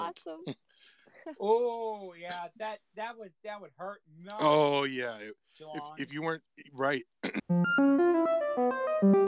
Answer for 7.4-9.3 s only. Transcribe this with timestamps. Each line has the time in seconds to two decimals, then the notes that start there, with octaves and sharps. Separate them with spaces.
7.49 F3
7.64 F6
7.78 C#4
7.98 F4
8.14 E4
8.26 E5
8.41 D5
8.57 B3
8.71 C5
8.87 D#5
9.02 G3
9.14 G4